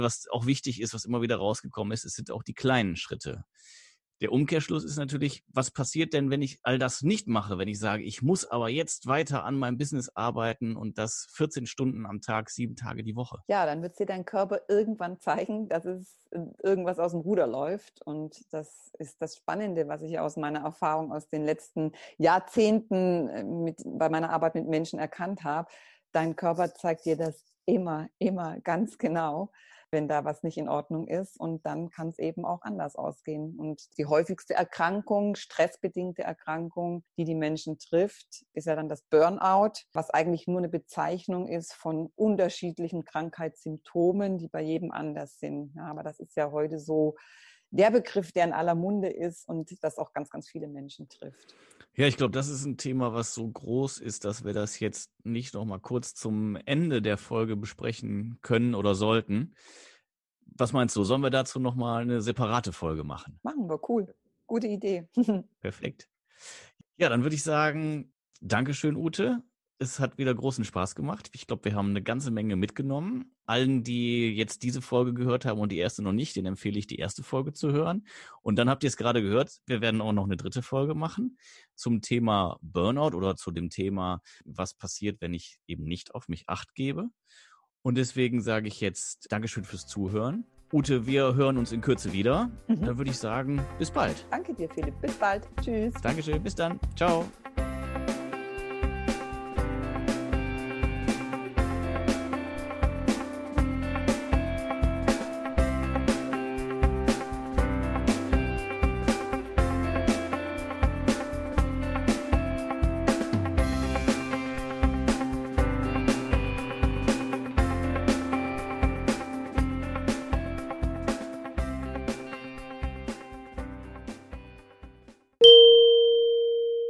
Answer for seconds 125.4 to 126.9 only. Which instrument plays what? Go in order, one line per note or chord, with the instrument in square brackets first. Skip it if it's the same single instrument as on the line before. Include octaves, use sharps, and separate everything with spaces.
[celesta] A#4 G7